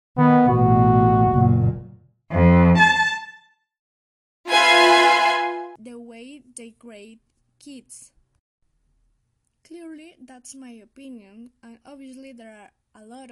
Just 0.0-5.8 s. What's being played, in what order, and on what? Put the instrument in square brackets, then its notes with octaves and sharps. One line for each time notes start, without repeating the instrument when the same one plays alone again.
[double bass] D#3 [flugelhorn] B3
[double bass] A1 B2 [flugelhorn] F#4
[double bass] F#1 A#2
[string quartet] F2
A5
[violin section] F4 B4 E5 G#5 C6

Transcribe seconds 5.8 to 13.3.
the way they grade kids. Clearly, that's my opinion, and obviously, there are a lot